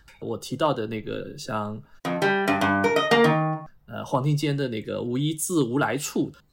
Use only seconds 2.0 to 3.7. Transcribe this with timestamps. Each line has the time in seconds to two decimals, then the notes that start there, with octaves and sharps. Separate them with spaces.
2.05 F2
2.22 G3
2.48 G2
2.61 G2
2.84 A#4
2.96 D#5
3.11 A#3
3.24 D#3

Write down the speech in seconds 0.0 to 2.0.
我提到的那个像